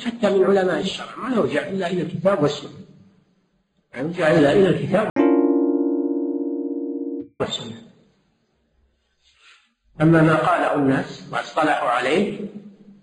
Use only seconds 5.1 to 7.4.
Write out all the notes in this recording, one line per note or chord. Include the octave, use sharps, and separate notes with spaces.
C#4 D4 E4 F4 A#4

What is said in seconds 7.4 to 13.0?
والسنة. أما ما قاله الناس واصطلحوا عليه